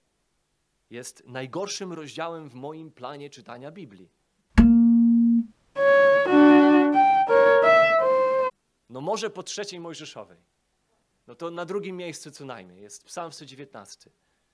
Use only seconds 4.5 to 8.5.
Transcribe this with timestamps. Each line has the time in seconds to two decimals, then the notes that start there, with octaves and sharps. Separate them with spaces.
4.58 A#3
5.78 C#5
6.29 D4 F#4
6.94 G5
7.28 A#4 C#5
7.63 E5
8.01 C5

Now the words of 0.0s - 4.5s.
jest najgorszym rozdziałem w moim planie czytania Biblii.